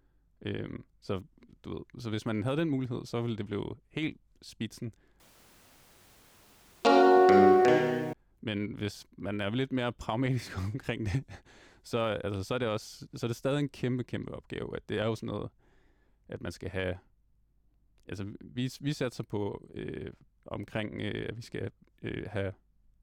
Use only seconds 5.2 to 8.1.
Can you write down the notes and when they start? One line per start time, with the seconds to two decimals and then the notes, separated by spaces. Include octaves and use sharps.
6.85 A#3 C#4 F#4 A#4
7.29 G2
7.65 B2 D#3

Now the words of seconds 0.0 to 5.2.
Øh, så, du ved, så hvis man havde den mulighed, så ville det blive helt spidsen.